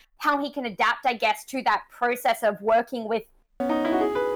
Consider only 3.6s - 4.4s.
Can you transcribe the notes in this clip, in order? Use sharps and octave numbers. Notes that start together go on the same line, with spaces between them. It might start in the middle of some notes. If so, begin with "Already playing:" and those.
Already playing: B3 C#4
D#4
E4
F#4
G#4
B4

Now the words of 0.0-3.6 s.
how he can adapt, I guess, to that process of working with